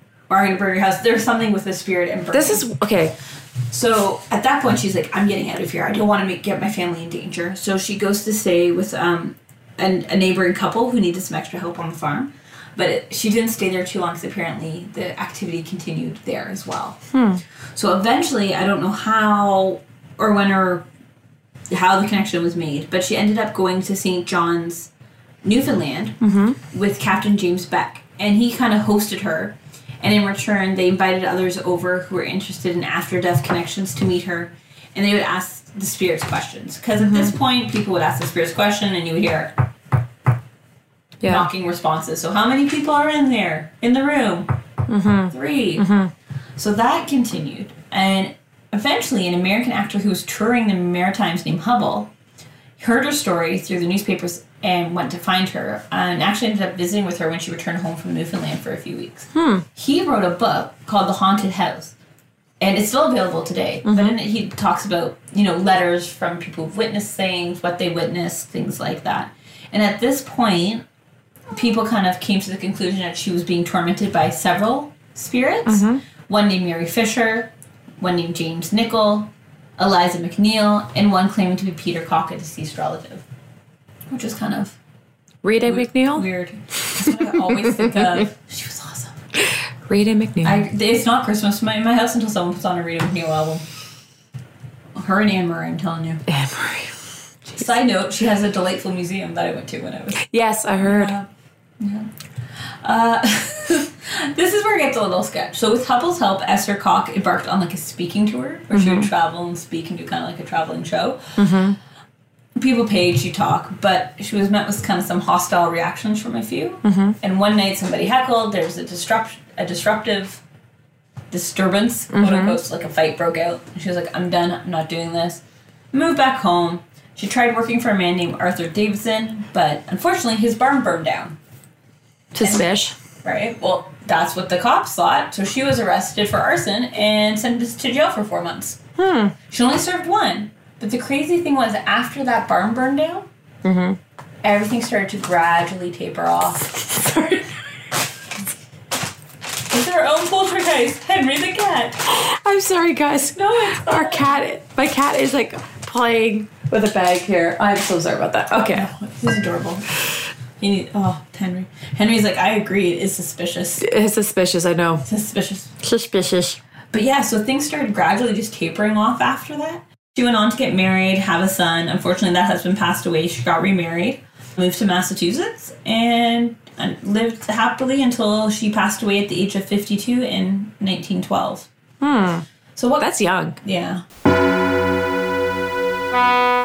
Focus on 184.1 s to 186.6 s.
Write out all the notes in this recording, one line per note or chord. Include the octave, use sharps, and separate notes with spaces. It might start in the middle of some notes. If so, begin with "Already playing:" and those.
F#2 B4
B3